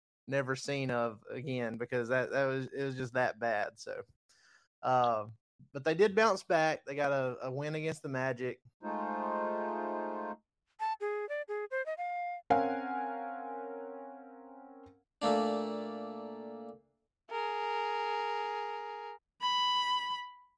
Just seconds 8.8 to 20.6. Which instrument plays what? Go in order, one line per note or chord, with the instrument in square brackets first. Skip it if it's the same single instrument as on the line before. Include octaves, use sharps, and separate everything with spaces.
[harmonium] G#3 A3 D#4 F4 C5
[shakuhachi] A5
G#4
D5
G#4
C5
D#5
F5
[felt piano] C4 C#4 A#4 F5 F#5 G#5
[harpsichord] A#2 A3 A#3 D4
[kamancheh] G#4 A#4
[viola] B5